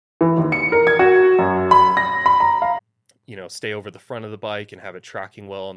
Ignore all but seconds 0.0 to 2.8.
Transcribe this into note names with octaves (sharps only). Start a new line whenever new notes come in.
E3
D#2
C#7
A#4
G#6
F#4
F#2
B5
A#6
B5
A#5
F5